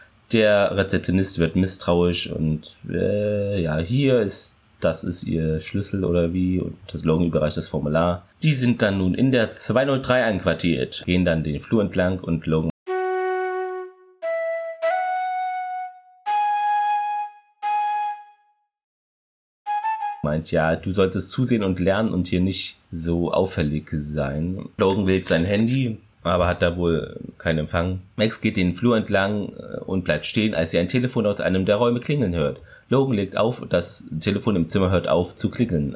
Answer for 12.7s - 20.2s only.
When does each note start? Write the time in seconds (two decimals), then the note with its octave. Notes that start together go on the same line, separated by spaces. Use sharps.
12.87 F#4
14.23 E5
14.82 E5
14.91 F#5
16.26 G#5
17.63 G#5
19.67 G#5
19.83 A5
20.01 G#5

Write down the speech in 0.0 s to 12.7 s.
der Rezeptionist wird misstrauisch und äh, ja, hier ist das ist ihr Schlüssel oder wie und das Logan überreicht das Formular. Die sind dann nun in der 203 einquartiert, gehen dann den Flur entlang und Logan